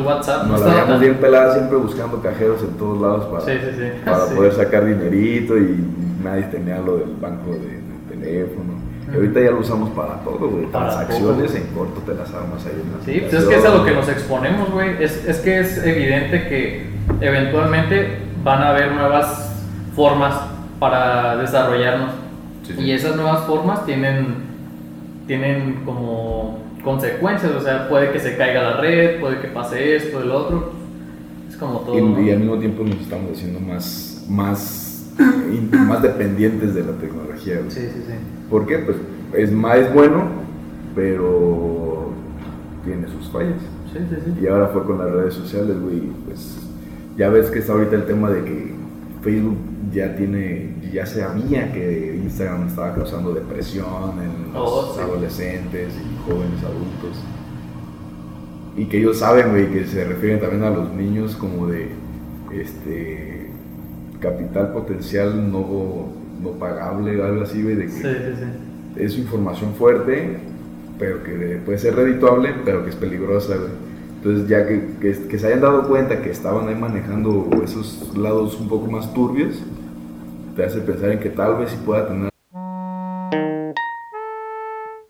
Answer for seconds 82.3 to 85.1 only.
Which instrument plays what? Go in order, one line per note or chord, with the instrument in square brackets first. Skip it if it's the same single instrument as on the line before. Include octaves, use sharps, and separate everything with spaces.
[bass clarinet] F#3
[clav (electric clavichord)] D#3
A#5
[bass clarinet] A4